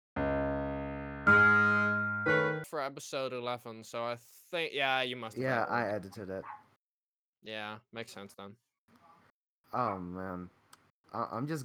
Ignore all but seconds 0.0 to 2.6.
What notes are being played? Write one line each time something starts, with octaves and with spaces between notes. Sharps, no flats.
C#2
G#2 G#3 F6
D#3 A3 C#4 B4